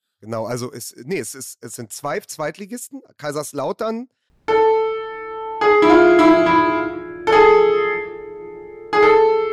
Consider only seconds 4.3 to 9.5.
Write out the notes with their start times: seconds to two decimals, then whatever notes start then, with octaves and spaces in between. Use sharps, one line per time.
4.48 A4
5.61 G#4
5.82 E4
5.90 F4
6.19 E4
6.46 E4
7.27 A4
7.32 G#4
8.93 G#4
9.03 A4